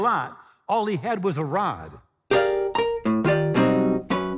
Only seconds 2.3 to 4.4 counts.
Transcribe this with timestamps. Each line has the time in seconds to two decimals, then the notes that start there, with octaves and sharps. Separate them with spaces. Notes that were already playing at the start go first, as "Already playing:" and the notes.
2.31 G4 G#4 A#4 C#5 D5 F5
2.75 A#4 A#5
3.05 A2
3.24 D#3 F4 G4 D5
3.54 B2 F#3 G3 C4 D#4 F#4
4.10 F#2 C#4 B4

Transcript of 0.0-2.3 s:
lot. All he had was a rod.